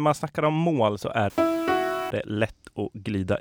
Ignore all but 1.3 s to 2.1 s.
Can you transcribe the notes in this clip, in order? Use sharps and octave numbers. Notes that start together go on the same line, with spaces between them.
E4
F#4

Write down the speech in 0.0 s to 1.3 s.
man snackar om mål så är